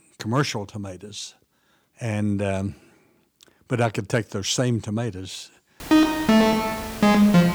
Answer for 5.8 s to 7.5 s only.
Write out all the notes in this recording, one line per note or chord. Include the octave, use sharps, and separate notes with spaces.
D#4
A3
G#3
F3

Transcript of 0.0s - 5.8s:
commercial tomatoes. And um, but I could take those same tomatoes